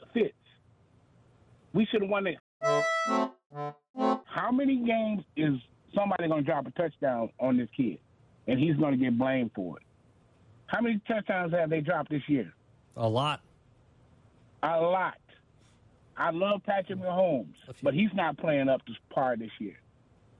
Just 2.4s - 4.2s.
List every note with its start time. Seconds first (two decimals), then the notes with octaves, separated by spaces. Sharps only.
2.63 D3 E5
3.08 F#3 A3 C4
3.53 D3
3.97 F#3 A3 C4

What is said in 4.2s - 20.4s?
How many games is somebody going to drop a touchdown on this kid, and he's going to get blamed for it? How many touchdowns have they dropped this year? A lot. A lot. I love Patrick mm. Mahomes, but he's not playing up to par this year.